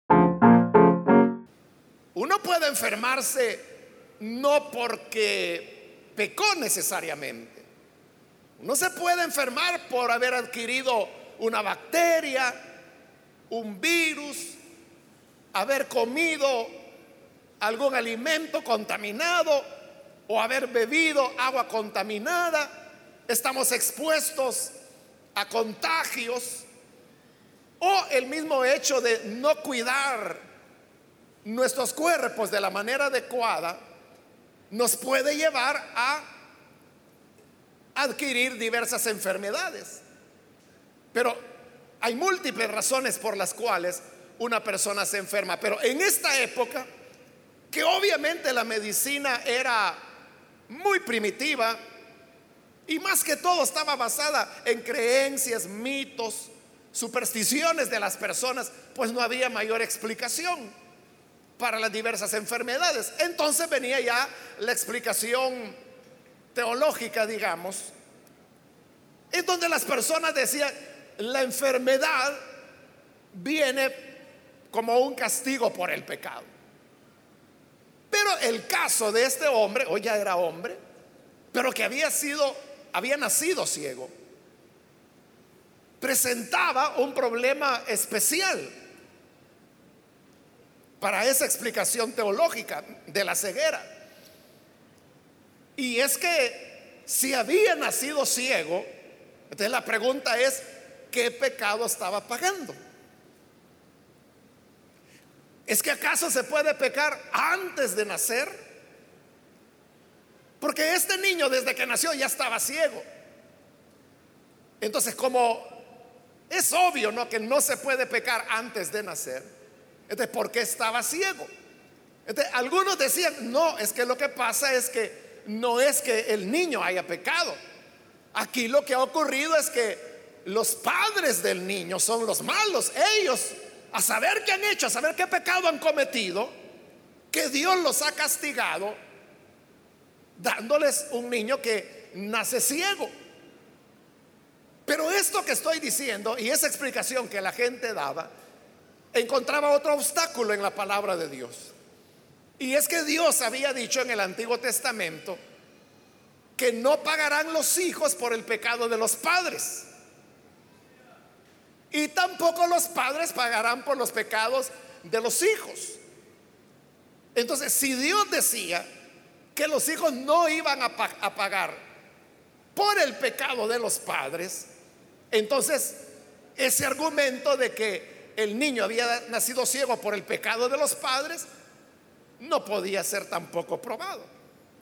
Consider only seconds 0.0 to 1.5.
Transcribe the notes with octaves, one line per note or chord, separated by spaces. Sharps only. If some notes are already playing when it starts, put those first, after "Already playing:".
D2 C#3 F3
A#2 F3 A#3
C#3 F3 A3
C#3 F#3 A#3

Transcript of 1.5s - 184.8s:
Uno puede enfermarse no porque pecó necesariamente. Uno se puede enfermar por haber adquirido una bacteria, un virus, haber comido algún alimento contaminado o haber bebido agua contaminada. Estamos expuestos a contagios o el mismo hecho de no cuidar nuestros cuerpos de la manera adecuada nos puede llevar a adquirir diversas enfermedades. Pero hay múltiples razones por las cuales una persona se enferma. Pero en esta época, que obviamente la medicina era muy primitiva y más que todo estaba basada en creencias, mitos, supersticiones de las personas, pues no había mayor explicación para las diversas enfermedades. Entonces venía ya la explicación teológica, digamos, en donde las personas decían, la enfermedad viene como un castigo por el pecado. Pero el caso de este hombre, hoy ya era hombre, pero que había sido, había nacido ciego presentaba un problema especial para esa explicación teológica de la ceguera. Y es que si había nacido ciego, entonces la pregunta es, ¿qué pecado estaba pagando? ¿Es que acaso se puede pecar antes de nacer? Porque este niño desde que nació ya estaba ciego. Entonces, como es obvio, ¿no? Que no se puede pecar antes de nacer. Entonces, ¿por estaba ciego? algunos decían, no, es que lo que pasa es que no es que el niño haya pecado. Aquí lo que ha ocurrido es que los padres del niño son los malos. Ellos, a saber qué han hecho, a saber qué pecado han cometido, que Dios los ha castigado dándoles un niño que nace ciego. Pero esto que estoy diciendo y esa explicación que la gente daba, encontraba otro obstáculo en la palabra de Dios. Y es que Dios había dicho en el Antiguo Testamento que no pagarán los hijos por el pecado de los padres. Y tampoco los padres pagarán por los pecados de los hijos. Entonces, si Dios decía que los hijos no iban a, pagar por el pecado de los padres, entonces, ese argumento de que el niño había nacido ciego por el pecado de los padres no podía ser tampoco probado.